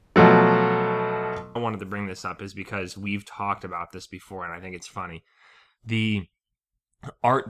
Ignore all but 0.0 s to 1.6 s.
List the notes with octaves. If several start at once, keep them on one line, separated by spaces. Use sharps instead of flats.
B2 F3 F#3 A3